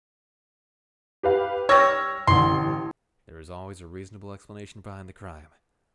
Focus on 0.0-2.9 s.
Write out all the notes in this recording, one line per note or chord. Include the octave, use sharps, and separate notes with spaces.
G4 B4 F5
G3 C#5 E6 F6 A#6
A1 D3 C6